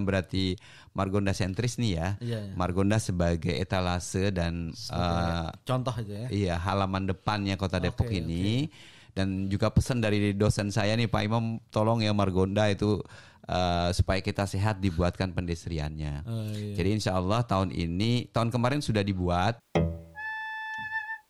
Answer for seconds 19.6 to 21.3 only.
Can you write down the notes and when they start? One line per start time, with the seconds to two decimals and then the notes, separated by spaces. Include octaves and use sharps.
19.76 E2
20.17 A5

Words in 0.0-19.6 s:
berarti Margonda sentris nih ya, Iya, iya. Margonda sebagai etalase dan eh, contoh aja ya Iya, halaman depannya Kota Depok Oke, ini. Dan juga pesan dari dosen saya nih Pak Imam, tolong ya Margonda itu eh, supaya kita sehat dibuatkan pendestriannya. Oh, iya. Jadi insya Allah tahun ini, tahun kemarin sudah dibuat